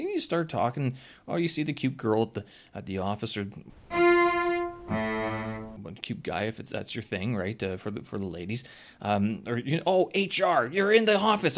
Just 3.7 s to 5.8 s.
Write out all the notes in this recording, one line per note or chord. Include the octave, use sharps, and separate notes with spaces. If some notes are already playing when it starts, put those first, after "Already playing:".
F4
A2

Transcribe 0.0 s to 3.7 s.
You start talking. Oh you see the cute girl at the at the office or